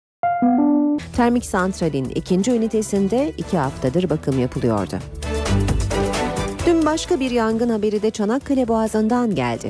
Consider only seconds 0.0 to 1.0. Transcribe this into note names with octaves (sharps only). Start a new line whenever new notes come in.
F5
B3
D4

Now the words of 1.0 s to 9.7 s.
Termik santralin ikinci ünitesinde iki haftadır bakım yapılıyordu. Dün başka bir yangın haberi de Çanakkale Boğazı'ndan geldi.